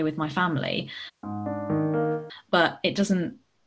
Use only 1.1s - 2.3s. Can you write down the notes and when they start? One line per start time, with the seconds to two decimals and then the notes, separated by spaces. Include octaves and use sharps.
1.23 G#2
1.46 D4
1.70 D#3
1.93 A#3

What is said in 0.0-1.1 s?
with my family.